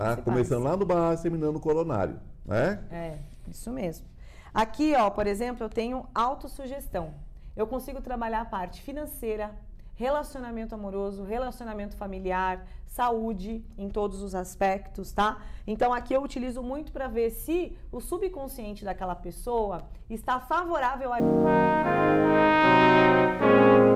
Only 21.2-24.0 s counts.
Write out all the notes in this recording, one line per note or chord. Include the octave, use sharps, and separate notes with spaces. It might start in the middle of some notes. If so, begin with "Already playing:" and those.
Already playing: F#2 D#3 A#3
D#4
G#2 D#3 G#3 C4 F4
D#4
C3 F#3 C4
A#2 G#3 C4 C#4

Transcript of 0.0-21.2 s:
principais. Começando lá no básico, terminando no coronário, né? É, isso mesmo. Aqui, ó, por exemplo, eu tenho autossugestão. Eu consigo trabalhar a parte financeira, relacionamento amoroso, relacionamento familiar, saúde em todos os aspectos, tá? Então aqui eu utilizo muito para ver se o subconsciente daquela pessoa está favorável a